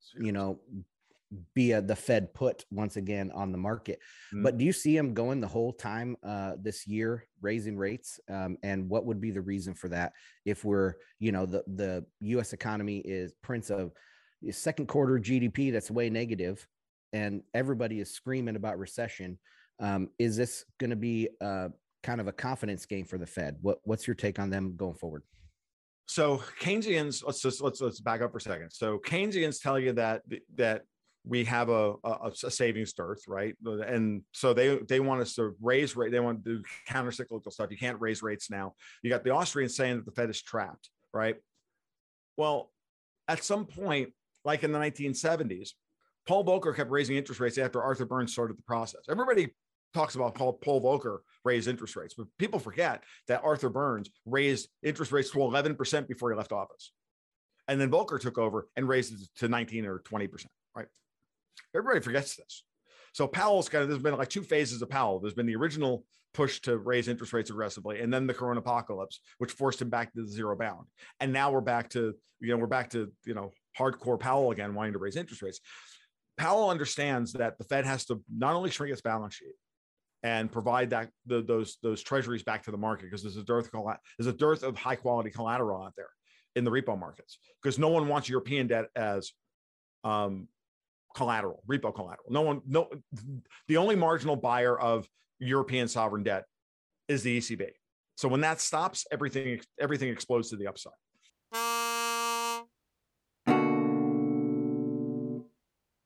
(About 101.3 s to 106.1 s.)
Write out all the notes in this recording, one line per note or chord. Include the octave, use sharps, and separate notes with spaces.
A#3
B2 D3 A#3 F#4